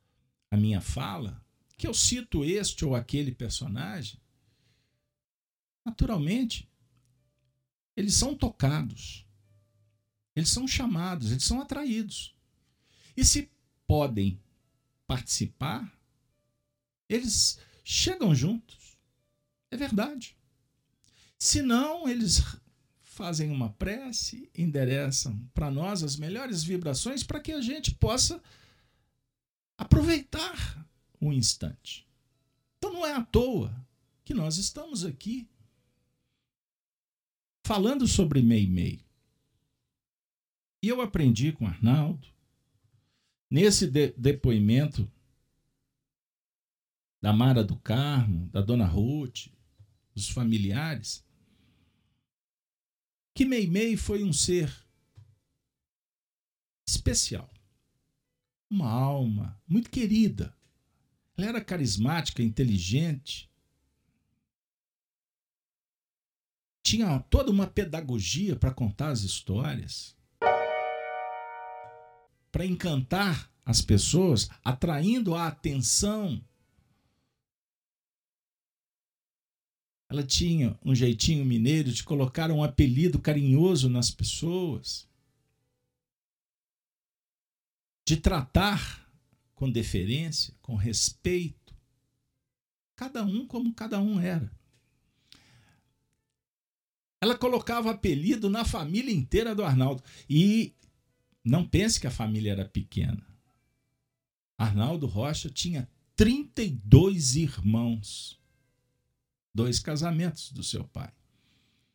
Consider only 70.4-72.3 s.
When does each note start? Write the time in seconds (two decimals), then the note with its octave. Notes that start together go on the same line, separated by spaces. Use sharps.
70.42 A#4 D5 D#5 F#5